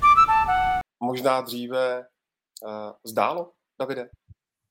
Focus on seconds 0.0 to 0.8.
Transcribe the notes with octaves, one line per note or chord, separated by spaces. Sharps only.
D6
E6
A5
F#5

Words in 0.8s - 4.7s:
možná dříve zdálo, Davide?